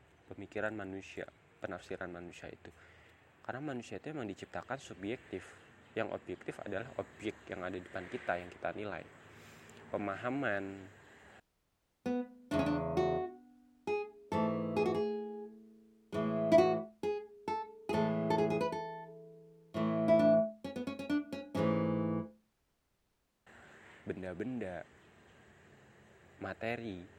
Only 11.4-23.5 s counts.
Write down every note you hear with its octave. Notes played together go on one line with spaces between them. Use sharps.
B3
E2 C#3 G#3 D4
C#4
D4
F#4
G#4
G#2 E3 A3 A4
G#4
F#4
G#4
A2 E3 G#3
E4
F#4
G#4
A4
G#4
A2 E3 G#3 A4
A4
G#4
G#4
B4
A4
A2 E3 A3
E4
D4
C#4
B3
C#4
C#4
D4
C#4
G#2 E3 A3 C#4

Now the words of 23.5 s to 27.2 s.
benda-benda materi